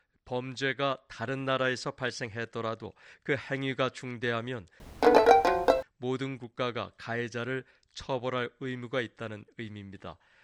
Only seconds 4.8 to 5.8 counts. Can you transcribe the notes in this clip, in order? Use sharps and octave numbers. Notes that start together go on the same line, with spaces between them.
D3 D#3 B3
A4 D5 E5
A#4 E5 G5
F3 F#3
C5 E5